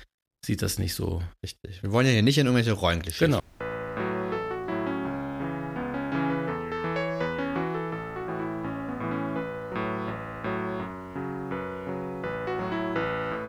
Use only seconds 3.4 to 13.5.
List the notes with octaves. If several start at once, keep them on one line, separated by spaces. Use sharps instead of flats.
A1 B4
A2 F#3
A1 A4
F#4
A2 F#3 E4
C#4
C#2
C#3 E3
C#2 B3
C#4
C#3 E3 C#4
B4
E2 A4
A4
E3
C#5
E2 B4
C#4
E3 F#4
A4
A1 A4
F#4
A2 E3
E4
A1 C#4
B3
A2 E3
C#4
A1 B4
A2 F#3
A1
A2 F#3
F#2
C#3 F#3
F#2 B4
C#3 F#3
A1 B4
F#4
A2 F#3
E4
A1 B4
A2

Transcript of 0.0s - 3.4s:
sieht das nicht so. Richtig. Wir wollen ja hier nicht in irgendwelche Rollenklischees Genau.